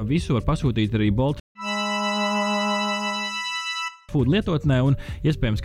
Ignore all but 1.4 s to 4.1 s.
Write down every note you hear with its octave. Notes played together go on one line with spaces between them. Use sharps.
G#3 B5 E6